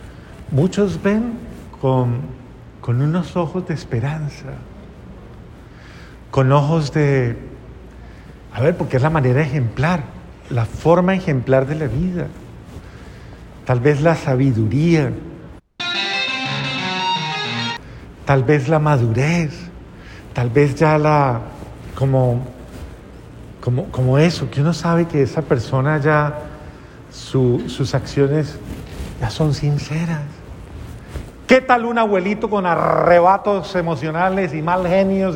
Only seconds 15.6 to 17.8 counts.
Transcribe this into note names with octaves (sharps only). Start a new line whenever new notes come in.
F4
G3
C5
C4
C#2
C4
F#3
A#5
D#3
G#4
A#2
A#4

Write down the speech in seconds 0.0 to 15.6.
muchos ven con, con unos ojos de esperanza, con ojos de, a ver, porque es la manera ejemplar, la forma ejemplar de la vida, tal vez la sabiduría,